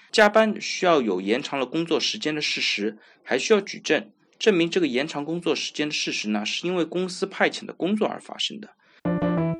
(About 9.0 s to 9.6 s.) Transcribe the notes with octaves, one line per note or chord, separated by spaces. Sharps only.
F3 D4
F3 D4
E3 E4